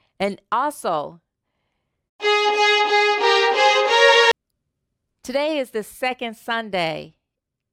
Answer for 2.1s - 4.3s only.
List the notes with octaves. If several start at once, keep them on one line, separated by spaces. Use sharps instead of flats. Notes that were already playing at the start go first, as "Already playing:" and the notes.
G#4
G#4
G#4
G4 A#4
G#4 C5
A#4 C#5